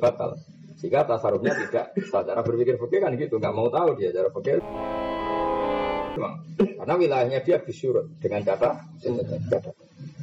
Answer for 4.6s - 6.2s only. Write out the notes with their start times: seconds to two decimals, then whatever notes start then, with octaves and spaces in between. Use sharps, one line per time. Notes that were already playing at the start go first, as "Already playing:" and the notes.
Already playing: A2 G#3
4.72 C4 E4
5.16 D2 C3 E3 G#3 C4
5.61 D4